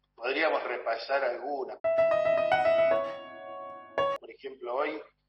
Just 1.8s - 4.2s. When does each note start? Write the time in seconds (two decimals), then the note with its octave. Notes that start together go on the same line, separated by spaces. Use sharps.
1.84 E5
1.98 E5
2.11 D#5
2.25 E5
2.37 D#5
2.52 F#5
2.65 E5
2.78 E5
2.91 C#5
3.98 C#5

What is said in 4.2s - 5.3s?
Por ejemplo, hoy